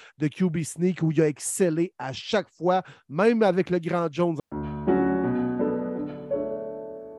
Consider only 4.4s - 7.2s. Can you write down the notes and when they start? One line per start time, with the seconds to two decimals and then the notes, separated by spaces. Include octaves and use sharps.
4.52 D2
4.86 D3 F#3 C#4 F#4
5.24 B2
5.59 F#3 B3 D4 A4
5.95 D3
6.30 A3 D4 A4 C#5